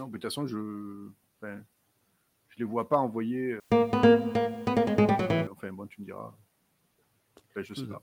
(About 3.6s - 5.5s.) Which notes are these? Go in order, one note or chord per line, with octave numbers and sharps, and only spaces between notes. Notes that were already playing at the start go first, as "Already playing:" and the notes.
A#3
B3
A#3
A#3
B3
A#3
G#3
G#3
G3
F#3
E3